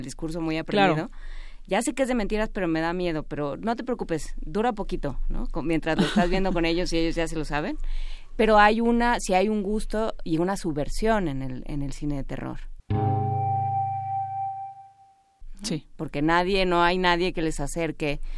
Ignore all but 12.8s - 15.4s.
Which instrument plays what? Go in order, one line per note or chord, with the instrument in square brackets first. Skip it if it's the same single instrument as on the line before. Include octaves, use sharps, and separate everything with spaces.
[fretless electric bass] G#2 C3 [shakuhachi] G5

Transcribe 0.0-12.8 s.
el discurso muy aprendido. Ya sé que es de mentiras, pero me da miedo. Pero no te preocupes, dura poquito, ¿no? Mientras lo estás viendo con ellos y ellos ya se lo saben. Pero hay una, si hay un gusto y una subversión en el, en el cine de terror.